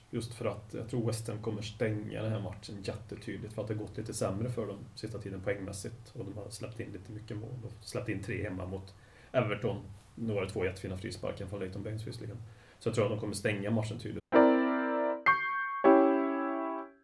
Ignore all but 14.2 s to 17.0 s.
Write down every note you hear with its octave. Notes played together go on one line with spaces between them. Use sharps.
C4 E4 A#4 D5
C#6 G6 C7
C#4 E4 G4 C#5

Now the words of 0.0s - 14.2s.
Just för att jag tror West Ham kommer stänga den här matchen jättetydligt. För att det har gått lite sämre för dem sista tiden poängmässigt. Och de har släppt in lite mycket mål. De släppt in tre hemma mot Everton. Nu var det två jättefina frisparkar från Leighton Baines visserligen. Så jag tror att de kommer stänga matchen tydligt.